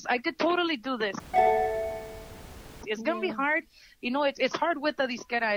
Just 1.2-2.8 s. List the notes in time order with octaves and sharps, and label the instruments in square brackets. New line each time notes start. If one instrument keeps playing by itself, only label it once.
[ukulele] A4 E5 F#5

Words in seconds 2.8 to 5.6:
It's going to be hard. You know, it's, it's hard with the disquera.